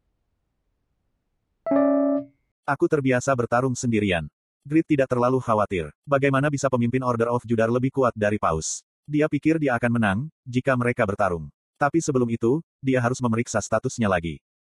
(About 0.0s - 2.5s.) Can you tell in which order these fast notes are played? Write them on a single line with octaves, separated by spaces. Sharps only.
E5 C#4 D5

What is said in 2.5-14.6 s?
Aku terbiasa bertarung sendirian. Grid tidak terlalu khawatir. Bagaimana bisa pemimpin Order of Judar lebih kuat dari Paus? Dia pikir dia akan menang, jika mereka bertarung. Tapi sebelum itu, dia harus memeriksa statusnya lagi.